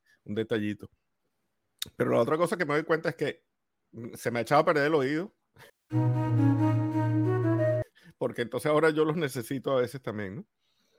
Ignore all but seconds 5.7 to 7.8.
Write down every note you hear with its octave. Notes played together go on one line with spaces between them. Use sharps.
B2 D#4
D#4
A#2
C#4
A#2 D#4
D#4
F#4
E4
D#5